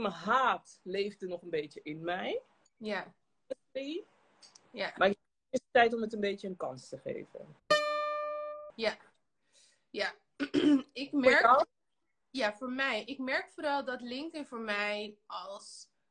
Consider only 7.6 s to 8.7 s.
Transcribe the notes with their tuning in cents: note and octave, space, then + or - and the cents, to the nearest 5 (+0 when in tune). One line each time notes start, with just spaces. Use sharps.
D5 +30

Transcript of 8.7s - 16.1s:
Ja. Ja. ik merk... Ja, voor mij. Ik merk vooral dat LinkedIn voor mij als